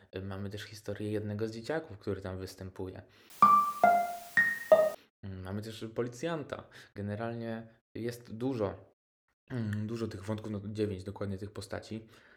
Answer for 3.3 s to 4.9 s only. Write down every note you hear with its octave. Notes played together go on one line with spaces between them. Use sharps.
D6
F5
A#6
D#5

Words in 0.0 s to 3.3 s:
Mamy też historię jednego z dzieciaków, który tam występuje.